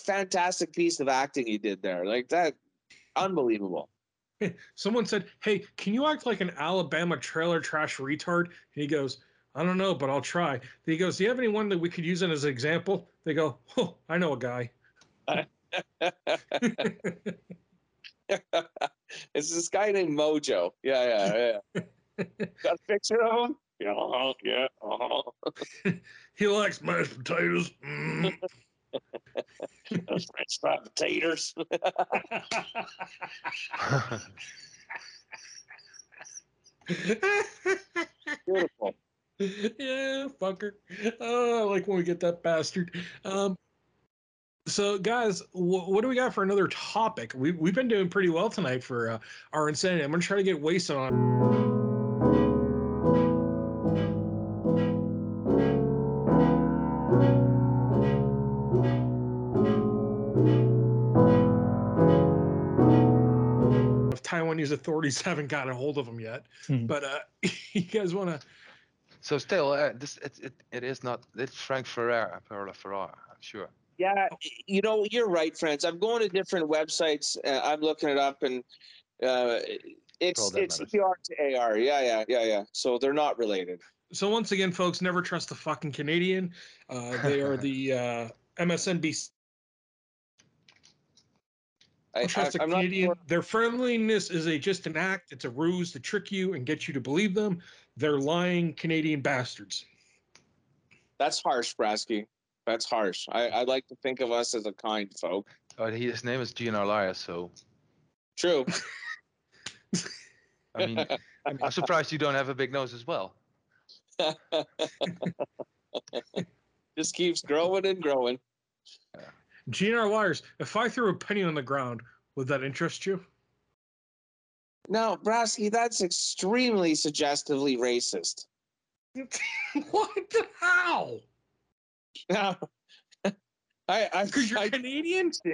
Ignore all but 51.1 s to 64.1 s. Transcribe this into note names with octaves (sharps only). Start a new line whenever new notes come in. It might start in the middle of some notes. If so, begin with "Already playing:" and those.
Already playing: B1 B2 G#3
A2 G#3 B3
D#2 C#3 G#3 B3 D#4
A2 E3 B3 E4
A1 G#2 E3
G#2 E3 B3
C#2 C#3 F#3 A3
C#2 C#3 E3 B3
C#2 B2 F#3 C#4
C#2 C#3 G#3
B1 B2 F#3 B3
A1 A2 G#3 C#4 F#4
B1 B2 A3 D#4
A1 G#2 E3 B3
F#2 C#3 E3 G#3
E2 B2 A3 D#4 F#4
C#2 B2 G#3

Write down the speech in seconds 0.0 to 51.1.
fantastic piece of acting he did there. Like that, unbelievable. Someone said, "Hey, can you act like an Alabama trailer trash retard?" And he goes, "I don't know, but I'll try." He goes, "Do you have anyone that we could use as an example?" They go, "Oh, I know a guy." It's this guy named Mojo. Yeah, yeah, yeah. Got a picture of him? Yeah, uh-huh, yeah. uh-huh. He likes mashed potatoes. Mm. Those French fried potatoes. Beautiful. yeah, fucker. Oh, I like when we get that bastard. Um, so, guys, wh- what do we got for another topic? We, we've been doing pretty well tonight for uh, our insanity. I'm going to try to get wasted on